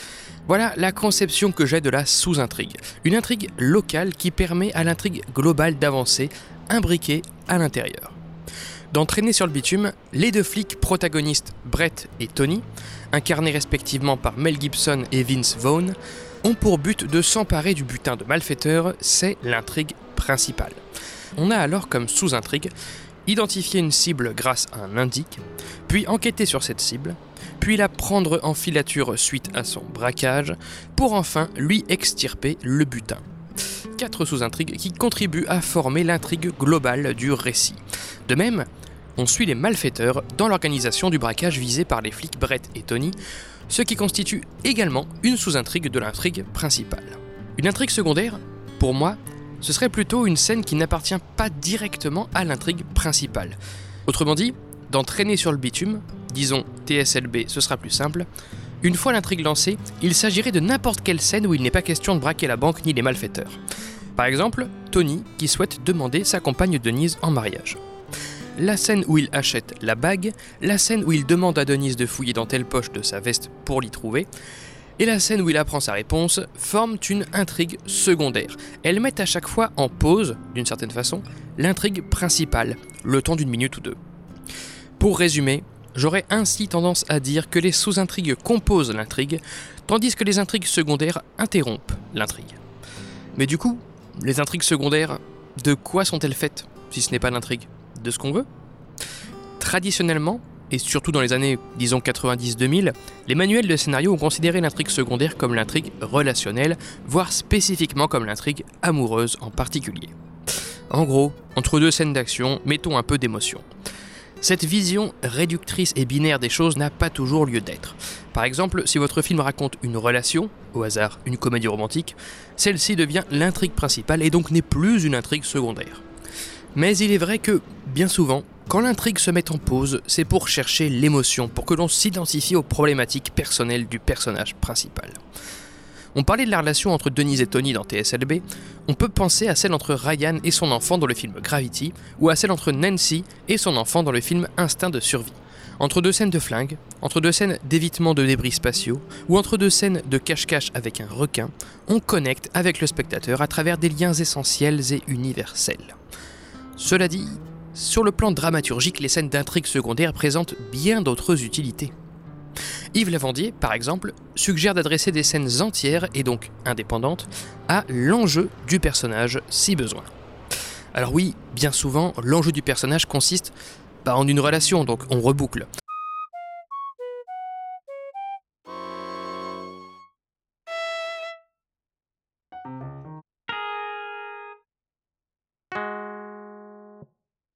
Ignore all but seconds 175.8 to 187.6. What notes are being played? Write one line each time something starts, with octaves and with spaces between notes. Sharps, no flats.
D#6
F5
C#6
B4
F#5
C#5
G5
F#2 E4 C5 C#6
E5
F#5
C3
C#2
D#3
G#4 A#4
G#3 F#4